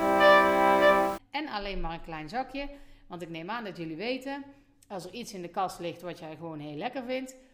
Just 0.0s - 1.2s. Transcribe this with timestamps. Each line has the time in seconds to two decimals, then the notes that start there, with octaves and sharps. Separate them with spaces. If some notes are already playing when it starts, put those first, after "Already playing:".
Already playing: G3 C4 E4
0.19 D5
0.81 D5